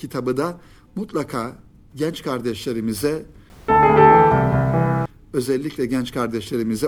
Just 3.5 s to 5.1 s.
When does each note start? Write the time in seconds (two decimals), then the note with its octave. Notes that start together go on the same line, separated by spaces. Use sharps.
3.68 D2 A4
3.83 G#4
3.89 D2
3.96 G4 A4
4.11 E3
4.31 C2
4.52 C2
4.74 E3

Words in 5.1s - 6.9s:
özellikle genç kardeşlerimize